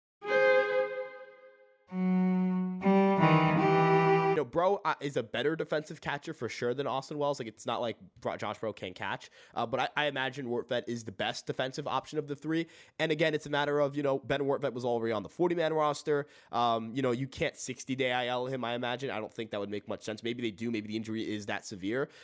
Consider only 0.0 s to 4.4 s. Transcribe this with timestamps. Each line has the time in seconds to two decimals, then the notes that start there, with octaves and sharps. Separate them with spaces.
0.25 G#4 C5
1.91 F#3
2.82 G3
3.19 D#3 E3
3.58 E3 G4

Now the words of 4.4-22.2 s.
know, Breaux uh, is a better defensive catcher for sure than Austin Wells. Like it's not like Josh Breaux can't catch, uh, but I, I imagine Rortvedt is the best defensive option of the three. And again, it's a matter of you know, Ben Rortvedt was already on the 40 man roster. Um, you know, you can't 60 day IL him. I imagine. I don't think that would make much sense. Maybe they do. Maybe the injury is that severe.